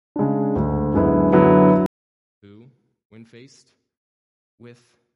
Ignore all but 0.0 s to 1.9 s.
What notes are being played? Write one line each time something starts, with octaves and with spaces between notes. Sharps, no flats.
C#3 G#3 D4
D2 D3 G#3
F#2 D3 G#3 B3 E4
D3 F#3 B3 E4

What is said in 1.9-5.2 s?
who, when faced with